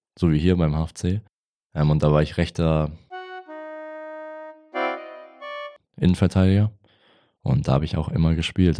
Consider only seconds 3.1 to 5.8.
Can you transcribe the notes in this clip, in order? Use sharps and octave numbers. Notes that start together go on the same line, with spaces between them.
F#4 F#5
D#4
C4 E4 F#4 D5 F5 G5
D#5
D5 C#6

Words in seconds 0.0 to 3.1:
so wie hier beim HFC. Ähm, und da war ich rechter